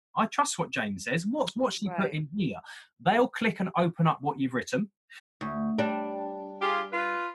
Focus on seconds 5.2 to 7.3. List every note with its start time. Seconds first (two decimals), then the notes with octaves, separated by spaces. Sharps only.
5.41 D2
5.78 G3 D4
6.61 F4 G4 G#4
6.92 F4 B4